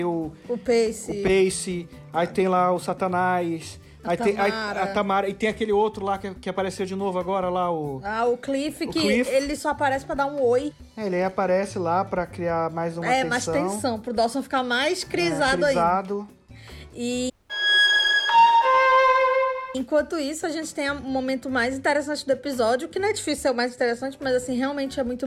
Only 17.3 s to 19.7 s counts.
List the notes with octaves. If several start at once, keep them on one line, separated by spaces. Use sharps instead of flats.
G#6
A#5
C5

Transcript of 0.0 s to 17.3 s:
o, O Pace. o Pace, aí tem lá o Satanás, A aí tem aí- Tamara. a Tamara, e tem aquele outro lá que, que apareceu de novo agora lá, o. Ah, o Cliff, O que Cliff. ele só aparece pra dar um oi. É, ele aí aparece lá pra criar mais uma é, tensão. mais tensão, pro Dawson ficar mais É, crisado ainda. E